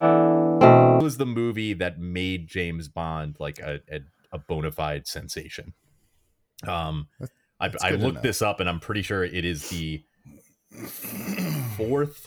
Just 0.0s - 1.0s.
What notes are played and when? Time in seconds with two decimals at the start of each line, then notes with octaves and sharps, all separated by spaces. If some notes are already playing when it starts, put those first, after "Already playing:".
Already playing: E3 B3 D4 A4
0.61 B2 A3 C4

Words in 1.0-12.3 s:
was the movie that made James Bond like a a, a bona fide sensation. Um, I, I looked this up and I'm pretty sure it is the fourth